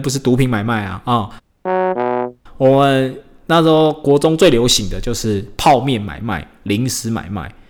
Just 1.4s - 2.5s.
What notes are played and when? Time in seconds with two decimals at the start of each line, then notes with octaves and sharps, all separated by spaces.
1.65 F#3
1.96 B2